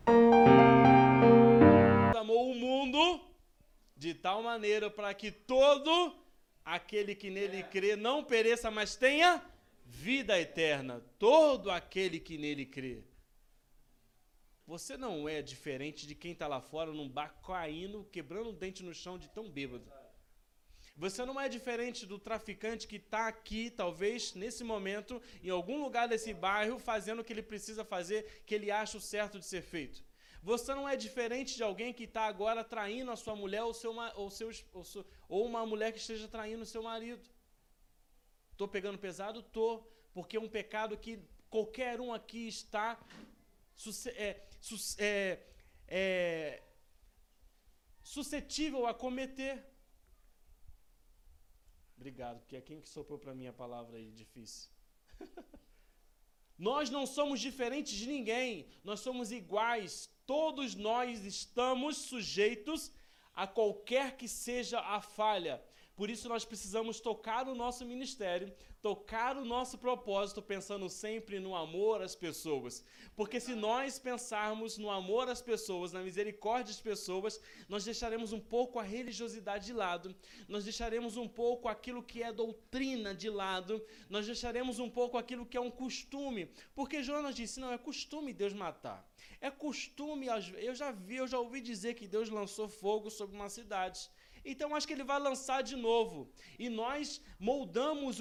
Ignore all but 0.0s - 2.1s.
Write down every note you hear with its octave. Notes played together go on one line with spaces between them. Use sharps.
A#3 A#5
G5
C3
F5
C3 G5
A#3
G2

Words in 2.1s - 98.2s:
amou o mundo de tal maneira para que todo aquele que nele crê não pereça, mas tenha vida eterna, todo aquele que nele crê. Você não é diferente de quem está lá fora num bar caindo, quebrando o dente no chão de tão bêbado. Você não é diferente do traficante que está aqui, talvez nesse momento, em algum lugar desse bairro, fazendo o que ele precisa fazer, que ele acha o certo de ser feito. Você não é diferente de alguém que está agora traindo a sua mulher ou, seu, ou, ou, ou uma mulher que esteja traindo o seu marido. Estou pegando pesado? Estou, porque é um pecado que qualquer um aqui está é, é, é, suscetível a cometer. Obrigado, porque é quem que soprou para mim a palavra aí difícil. nós não somos diferentes de ninguém, nós somos iguais. Todos nós estamos sujeitos a qualquer que seja a falha. Por isso nós precisamos tocar o nosso ministério, tocar o nosso propósito, pensando sempre no amor às pessoas. Porque se nós pensarmos no amor às pessoas, na misericórdia às pessoas, nós deixaremos um pouco a religiosidade de lado, nós deixaremos um pouco aquilo que é doutrina de lado, nós deixaremos um pouco aquilo que é um costume. Porque Jonas disse: não, é costume Deus matar. É costume, eu já vi, eu já ouvi dizer que Deus lançou fogo sobre uma cidade. Então acho que ele vai lançar de novo. E nós moldamos